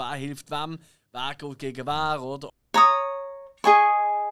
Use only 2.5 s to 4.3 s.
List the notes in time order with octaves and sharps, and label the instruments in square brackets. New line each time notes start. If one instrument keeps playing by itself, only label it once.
[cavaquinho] C#5 A#5 D#6
G#4 D#5 G#5 C#6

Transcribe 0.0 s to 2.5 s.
Wer hilft wem, wer geht gegen wer, oder?